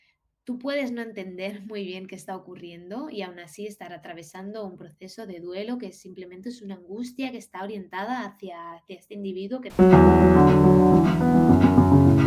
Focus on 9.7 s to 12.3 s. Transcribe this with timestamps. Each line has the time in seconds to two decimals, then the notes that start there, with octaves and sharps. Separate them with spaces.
9.79 F#3
9.93 E2
10.07 F#3
10.21 F#3
10.35 D3
10.50 D3
10.64 F#3
10.78 D3
10.92 E3
11.07 E3
11.20 B3
11.35 E3
11.49 F#2
11.64 F#2
11.78 F#2
11.92 C#3
12.06 A2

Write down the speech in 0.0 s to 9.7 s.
Tú puedes no entender muy bien qué está ocurriendo y aún así estar atravesando un proceso de duelo que simplemente es una angustia que está orientada hacia, este individuo que